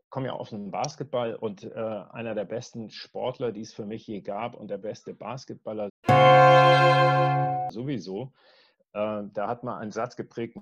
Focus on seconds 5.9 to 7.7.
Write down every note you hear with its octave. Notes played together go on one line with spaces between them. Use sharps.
C#3 F4 C5 F#5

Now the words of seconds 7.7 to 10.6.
sowieso, äh, da hat mal einen Satz geprägt,